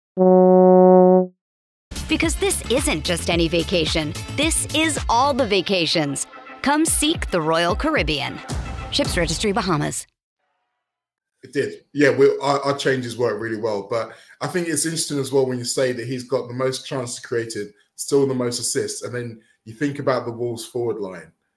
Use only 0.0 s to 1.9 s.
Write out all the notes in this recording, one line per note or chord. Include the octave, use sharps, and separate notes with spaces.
F#3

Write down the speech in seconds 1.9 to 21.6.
Because this isn't just any vacation. This is all the vacations. Come seek the Royal Caribbean. Ships Registry Bahamas. It did. Yeah, we, our, our, changes work really well. But I think it's interesting as well when you say that he's got the most chances created, still the most assists. And then you think about the Wolves forward line